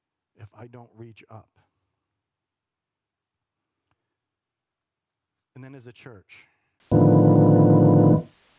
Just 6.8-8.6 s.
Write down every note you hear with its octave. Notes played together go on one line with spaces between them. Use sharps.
A2 D3 D#3 F3 B3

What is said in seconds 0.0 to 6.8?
if I don't reach up. And then as a church,